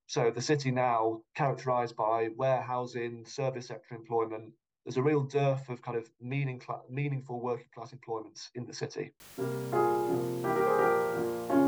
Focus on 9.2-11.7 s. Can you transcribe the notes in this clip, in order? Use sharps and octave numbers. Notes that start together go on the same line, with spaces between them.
C3 G3 A#3
A#2 G3 A#3 F4 G#4
C3 F3 A#3
E3 G3 A#3 E4 G4
G4 A#4
G#4 C5
A#2 F3 A#3 G4 A#4
A#2 F3 A#3
C#3 C#4 F4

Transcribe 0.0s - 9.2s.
So the city now characterised by warehousing, service sector employment. There's a real dearth of kind of meaning meaningful working class employments in the city.